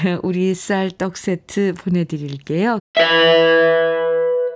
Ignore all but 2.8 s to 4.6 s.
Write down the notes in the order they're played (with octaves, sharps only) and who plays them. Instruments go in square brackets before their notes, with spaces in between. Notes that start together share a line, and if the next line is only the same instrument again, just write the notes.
[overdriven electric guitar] B4 E5